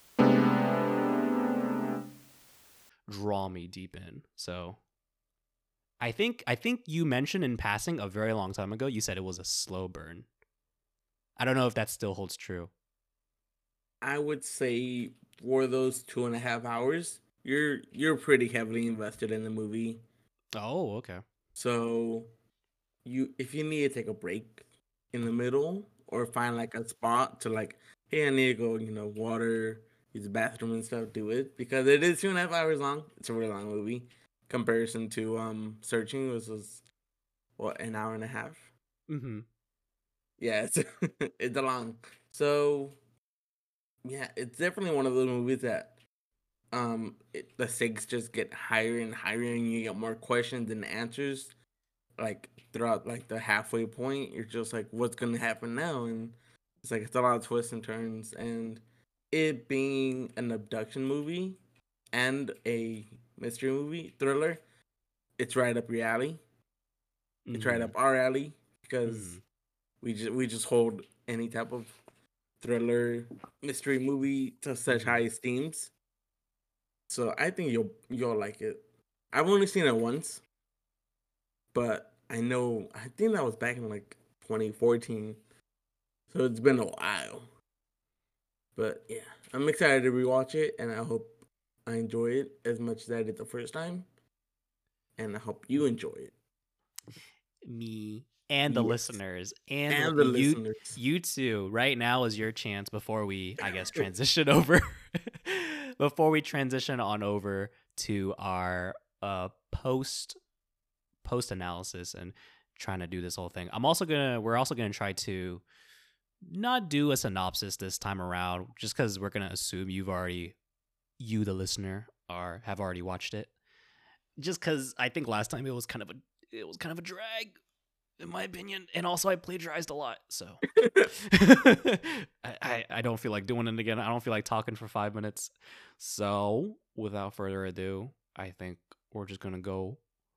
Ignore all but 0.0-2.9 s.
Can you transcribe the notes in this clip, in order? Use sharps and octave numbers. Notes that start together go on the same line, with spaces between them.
C3 G#3 A3 B3 D4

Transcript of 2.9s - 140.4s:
draw me deep in. So I think I think you mentioned in passing a very long time ago. You said it was a slow burn. I don't know if that still holds true. I would say for those two and a half hours, you're you're pretty heavily invested in the movie. Oh, okay. So you if you need to take a break in the middle or find like a spot to like, hey, I need to go, you know, water, use the bathroom and stuff, do it because it is two and a half hours long. It's a really long movie. Comparison to um searching was was what an hour and a half. Mm-hmm. Yeah, it's it's a long. So yeah, it's definitely one of those movies that um it, the stakes just get higher and higher, and you get more questions than answers. Like throughout like the halfway point, you're just like, what's gonna happen now? And it's like it's a lot of twists and turns, and it being an abduction movie and a mystery movie thriller, it's right up your alley. It's right Mhm. up our alley because Mhm. we just we just hold any type of thriller mystery movie to such Mhm. high esteems. So I think you'll you'll like it. I've only seen it once, but I know I think that was back in like 2014. So it's been a while. But yeah, I'm excited to rewatch it and I hope I enjoy it as much as I did the first time. And I hope you enjoy it. Me and the Yes. listeners and, And the you, listeners. you too. Right now is your chance before we, I guess, transition over. before we transition on over to our uh post post analysis and trying to do this whole thing. I'm also gonna we're also gonna try to not do a synopsis this time around, just because we're gonna assume you've already you the listener are have already watched it. Just because I think last time it was kind of a it was kind of a drag, in my opinion, and also I plagiarized a lot, so I, I I don't feel like doing it again. I don't feel like talking for five minutes. So without further ado, I think we're just gonna go,